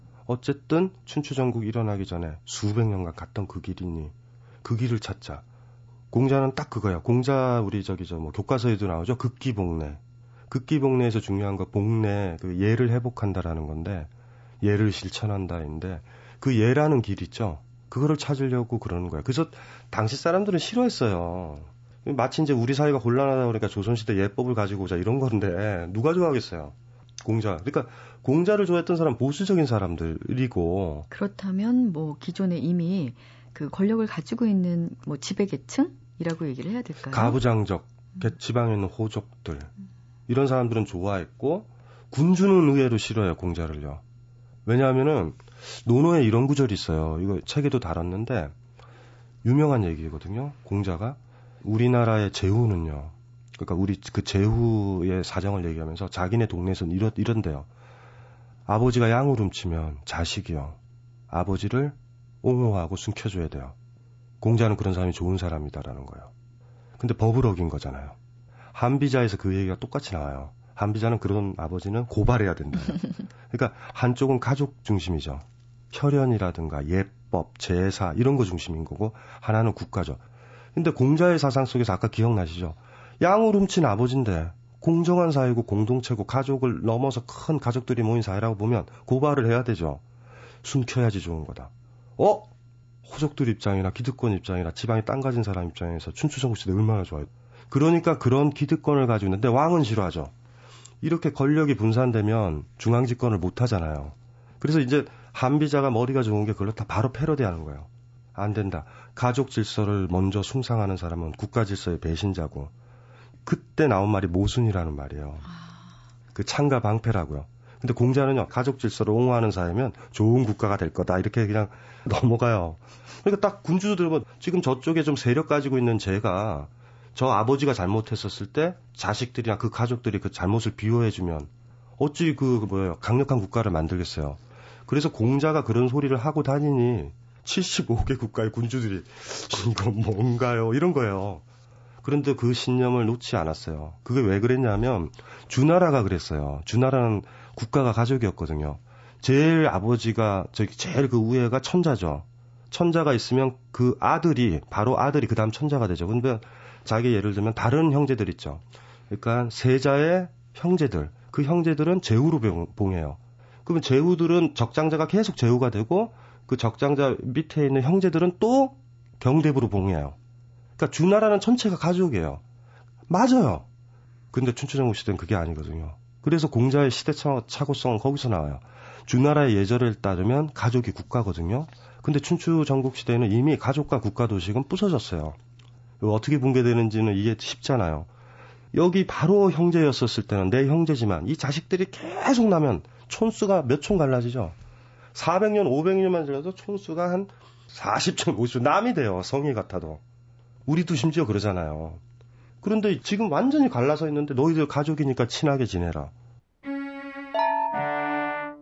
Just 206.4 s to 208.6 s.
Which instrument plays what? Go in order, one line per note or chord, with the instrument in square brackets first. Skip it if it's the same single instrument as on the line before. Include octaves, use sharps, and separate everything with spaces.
[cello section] C#4
[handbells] E5 A#5 [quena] A5
[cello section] D3 [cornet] D4 [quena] F#5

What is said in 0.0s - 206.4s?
어쨌든 춘추전국 일어나기 전에 수백 년간 갔던 그 길이니 그 길을 찾자. 공자는 딱 그거야. 공자 우리 저기 저 뭐 교과서에도 나오죠. 극기복례. 극기복례에서 중요한 거 복례 그 예를 회복한다라는 건데 예를 실천한다인데 그 예라는 길 있죠. 그거를 찾으려고 그러는 거야. 그래서 당시 사람들은 싫어했어요. 마치 이제 우리 사회가 곤란하다 보니까 조선시대 예법을 가지고 오자 이런 건데 누가 좋아하겠어요. 공자. 그러니까 공자를 좋아했던 사람 보수적인 사람들이고 그렇다면 뭐 기존에 이미 그 권력을 가지고 있는 뭐 지배 계층이라고 얘기를 해야 될까요? 가부장적 음. 지방에 있는 호족들 이런 사람들은 좋아했고 군주는 의외로 싫어요 공자를요. 왜냐하면은 논어에 이런 구절이 있어요. 이거 책에도 다뤘는데 유명한 얘기거든요. 공자가 우리나라의 제후는요. 그러니까 우리 그 제후의 사정을 얘기하면서 자기네 동네에서는 이런 이런데요. 아버지가 양을 훔치면 자식이요. 아버지를 옹호하고 숨겨줘야 돼요. 공자는 그런 사람이 좋은 사람이다라는 거예요. 근데 법을 어긴 거잖아요. 한비자에서 그 얘기가 똑같이 나와요. 한비자는 그런 아버지는 고발해야 된다. 그러니까 한쪽은 가족 중심이죠. 혈연이라든가 예법, 제사 이런 거 중심인 거고 하나는 국가죠. 근데 공자의 사상 속에서 아까 기억나시죠? 양을 훔친 아버지인데 공정한 사회고 공동체고 가족을 넘어서 큰 가족들이 모인 사회라고 보면 고발을 해야 되죠. 숨겨야지 좋은 거다. 어? 호족들 입장이나 기득권 입장이나 지방에 땅 가진 사람 입장에서 춘추전국 시대 얼마나 좋아요. 그러니까 그런 기득권을 가지고 있는데 왕은 싫어하죠. 이렇게 권력이 분산되면 중앙 집권을 못 하잖아요. 그래서 이제 한 비자가 머리가 좋은 게 그걸 다 바로 패러디하는 거예요. 안 된다. 가족 질서를 먼저 숭상하는 사람은 국가 질서의 배신자고. 그때 나온 말이 모순이라는 말이에요. 그 창가 방패라고요. 근데 공자는요, 가족 질서를 옹호하는 사회면 좋은 국가가 될 거다. 이렇게 그냥 넘어가요. 그러니까 딱 군주도 들어보면 지금 저쪽에 좀 세력 가지고 있는 제가 저 아버지가 잘못했었을 때 자식들이나 그 가족들이 그 잘못을 비호해주면 어찌 그, 그 뭐예요 강력한 국가를 만들겠어요. 그래서 공자가 그런 소리를 하고 다니니 75개 국가의 군주들이 이거 뭔가요? 이런 거예요. 그런데 그 신념을 놓지 않았어요. 그게 왜 그랬냐면 주나라가 그랬어요. 주나라는 국가가 가족이었거든요. 제일 아버지가 저기 제일 그 우애가 천자죠. 천자가 있으면 그 아들이 바로 아들이 그다음 천자가 되죠. 근데 자기 예를 들면 다른 형제들 있죠. 그러니까 세자의 형제들, 그 형제들은 제후로 봉해요. 그러면 제후들은 적장자가 계속 제후가 되고 그 적장자 밑에 있는 형제들은 또 경대부로 봉해요. 그러니까 주나라는 전체가 가족이에요. 맞아요. 근데 춘추전국 시대는 그게 아니거든요. 그래서 공자의 시대착오성은 거기서 나와요. 주나라의 예절을 따르면 가족이 국가거든요. 근데 춘추 전국 시대에는 이미 가족과 국가 도식은 부서졌어요. 어떻게 붕괴되는지는 이게 쉽잖아요. 여기 바로 형제였었을 때는 내 형제지만 이 자식들이 계속 나면 촌수가 몇 촌 갈라지죠. 400년, 500년만 지나도 촌수가 한 40촌, 50촌 남이 돼요. 성이 같아도. 우리도 심지어 그러잖아요. 그런데 지금 완전히 갈라서 있는데 너희들 가족이니까 친하게 지내라.